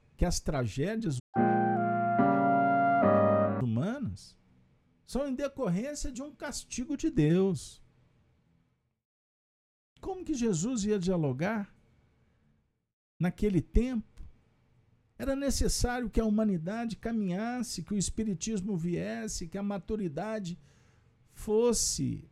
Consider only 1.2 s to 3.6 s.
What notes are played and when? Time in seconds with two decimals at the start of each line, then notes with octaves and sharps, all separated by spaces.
1.35 A#2 F3 G#3 G5
1.76 F5
2.18 C#3 G3 A#3
3.02 G#2 G3 A#3 C#4 D#5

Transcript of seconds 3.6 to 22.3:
humanas são em decorrência de um castigo de Deus. Como que Jesus ia dialogar naquele tempo era necessário que a humanidade caminhasse, que o Espiritismo viesse, que a maturidade fosse